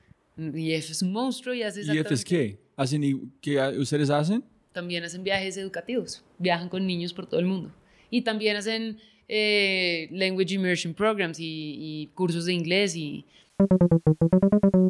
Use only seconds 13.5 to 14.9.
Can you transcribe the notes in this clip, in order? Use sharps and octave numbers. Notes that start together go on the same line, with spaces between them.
G3
F#3
F3
E3
D#3
E3
F#3
G3
G#3
G3
F#3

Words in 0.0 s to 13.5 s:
IF es un monstruo y hace ¿Y exactamente... es qué? ¿Hacen qué ustedes hacen? también hacen viajes educativos, viajan con niños por todo el mundo. Y también hacen eh, Language Immersion Programs y, y cursos de inglés, y,